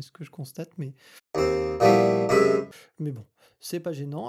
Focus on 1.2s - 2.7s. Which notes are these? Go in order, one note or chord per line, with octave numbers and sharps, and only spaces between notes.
D#2 C4
A#2 F3 G3 A3 B3 E4
F#2 C3 G#3 C#4 E5 B5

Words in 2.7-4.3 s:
mais bon, c'est pas gênant.